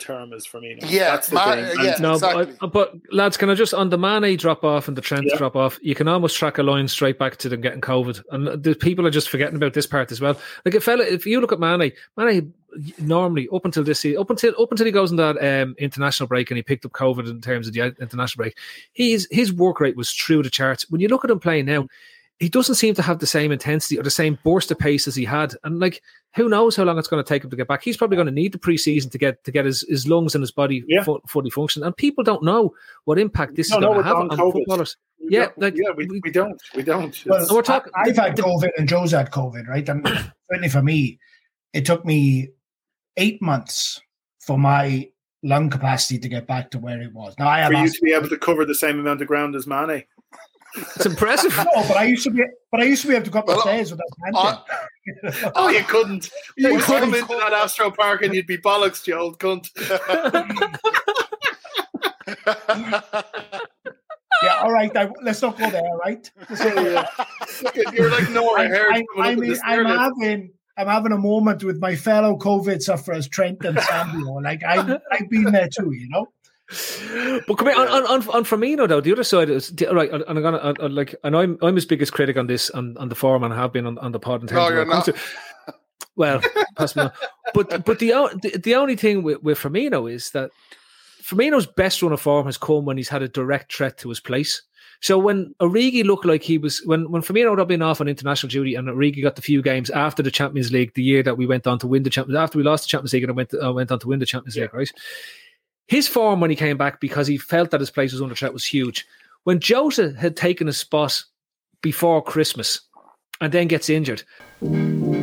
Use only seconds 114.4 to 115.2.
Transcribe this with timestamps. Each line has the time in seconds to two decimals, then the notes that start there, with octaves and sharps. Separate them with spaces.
114.61 D#3 G3 A#3
115.01 D3 G3 C4 F4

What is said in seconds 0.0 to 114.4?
term as Firmino. Yeah, That's the Ma- thing. yeah. No, exactly. but, but lads, can I just on the Mane drop off and the Trent Yeah. drop off? You can almost track a line straight back to them getting COVID, and the people are just forgetting about this part as well. Like if fella, if you look at Mane, Mane normally up until this season, up until up until he goes on that um, international break and he picked up COVID in terms of the international break, he's his work rate was through the charts. When you look at him playing now. He doesn't seem to have the same intensity or the same burst of pace as he had, and like who knows how long it's going to take him to get back. He's probably going to need the preseason to get to get his, his lungs and his body Yeah. fu- fully function. And people don't know what impact this No, is going we're to have on on COVID. footballers. We Yeah, don't- like yeah, we, we don't, we don't. Well, It's- we're talking- I, have had COVID and Joe's had COVID, right? And certainly for me, it took me eight months for my lung capacity to get back to where it was. Now I have for you to be able to cover the same amount of ground as Mane. It's impressive. No, but I used to be, but I used to be able to go up the Well, stairs without I- panting. Oh, you couldn't. You Well, come I'm- into that Astro Park and you'd be bollocks, you old cunt. yeah, all right. I, let's not go there, all right? Let's not go there. You're like Nora I'm, Harris I'm, coming up I'm, with in- this I'm having. I'm having a moment with my fellow COVID sufferers, Trent and Samuel. Like I, I've been there too, you know. But come here on, on, on, on Firmino though. The other side is the- right, and I'm gonna I, I, like, and I'm I'm his biggest critic on this on, on the forum, and I have been on, on the pod in terms No, of you're comes to- well, possibly not. But but the, the the only thing with, with Firmino is that Firmino's best run of form has come when he's had a direct threat to his place. So when Origi looked like he was when when Firmino had been off on international duty and Origi got the few games after the Champions League, the year that we went on to win the Champions after we lost the Champions League and I went to, uh, went on to win the Champions League, right? His form when he came back because he felt that his place was under threat was huge. When Jota had taken a spot before Christmas and then gets injured,